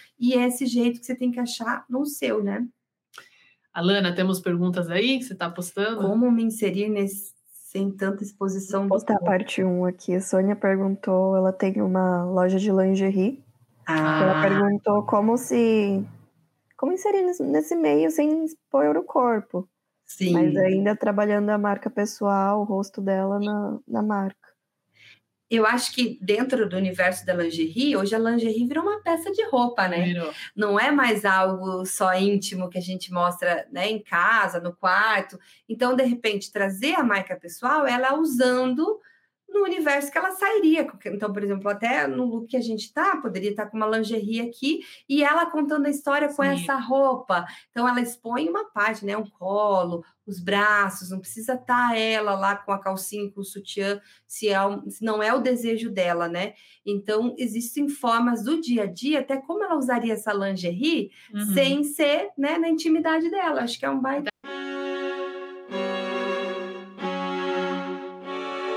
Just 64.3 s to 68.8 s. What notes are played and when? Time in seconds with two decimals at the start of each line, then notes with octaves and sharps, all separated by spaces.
64.45 C#4 F#4 C#5
65.71 G3 B3 F#4 C#5
66.99 F#3 C#4 F#4
68.25 C#4 F#4 A4 D5